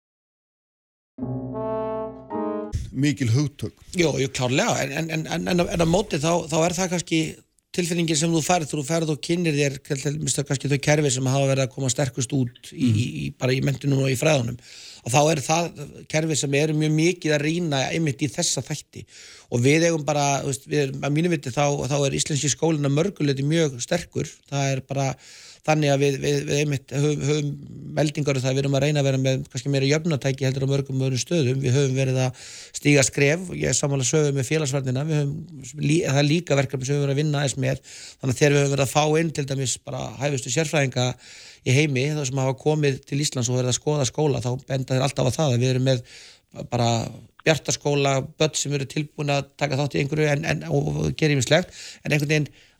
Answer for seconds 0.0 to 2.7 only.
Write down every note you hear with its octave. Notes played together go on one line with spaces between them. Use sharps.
B1 C3
A3
G#3 A3 D#4 A#5